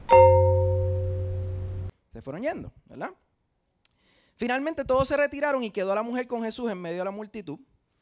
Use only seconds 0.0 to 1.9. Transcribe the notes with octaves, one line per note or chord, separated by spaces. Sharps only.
F#2 C5 A#5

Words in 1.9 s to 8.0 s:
se fueron yendo, ¿verdad? Finalmente todos se retiraron y quedó la mujer con Jesús en medio de la multitud.